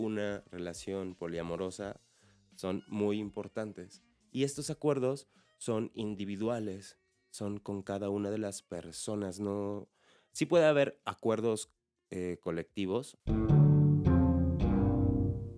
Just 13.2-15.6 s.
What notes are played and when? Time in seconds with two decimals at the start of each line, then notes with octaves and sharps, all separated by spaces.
13.27 F#1 A2
13.49 G1 D3 F#3 A3
14.05 E2 C#3 F3 C4
14.60 F#1 C2 G2 A#2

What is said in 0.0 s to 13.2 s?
una relación poliamorosa son muy importantes y estos acuerdos son individuales, son con cada una de las personas, no sí puede haber acuerdos eh, colectivos